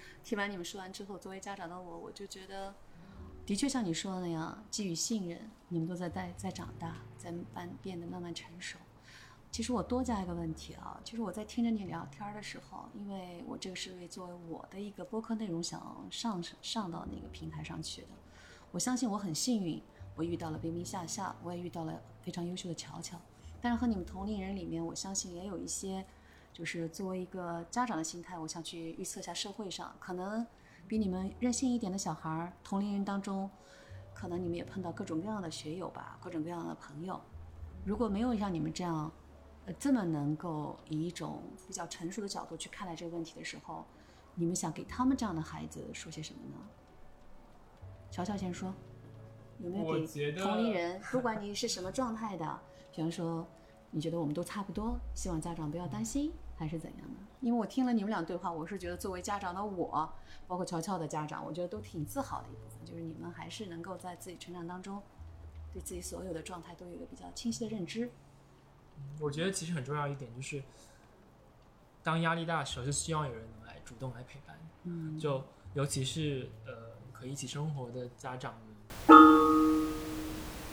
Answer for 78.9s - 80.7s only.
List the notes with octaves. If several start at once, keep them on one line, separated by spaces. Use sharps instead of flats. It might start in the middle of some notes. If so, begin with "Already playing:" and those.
D4 D#4 A#4 B4 C#6 D#6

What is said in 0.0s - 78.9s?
听完你们说完之后，作为家长的我，我就觉得，的确像你说的那样，基于信任，你们都在在在长大，在慢变得慢慢成熟。其实我多加一个问题啊，就是我在听着你聊天的时候，因为我这个是为作为我的一个播客内容想上上到那个平台上去的。我相信我很幸运，我遇到了冰冰夏夏，我也遇到了非常优秀的乔乔。但是和你们同龄人里面，我相信也有一些。就是作为一个家长的心态，我想去预测一下社会上可能比你们任性一点的小孩儿，同龄人当中，可能你们也碰到各种各样的学友吧，各种各样的朋友。如果没有像你们这样，呃，这么能够以一种比较成熟的角度去看待这个问题的时候，你们想给他们这样的孩子说些什么呢？乔乔先说，有没有给同龄人，不管你是什么状态的，比方说。你觉得我们都差不多，希望家长不要担心，还是怎样的？因为我听了你们俩对话，我是觉得作为家长的我，包括乔乔的家长，我觉得都挺自豪的一部分，就是你们还是能够在自己成长当中，对自己所有的状态都有一个比较清晰的认知。我觉得其实很重要一点就是，当压力大的时候，是希望有人能来主动来陪伴。嗯，就尤其是呃可以一起生活的家长们，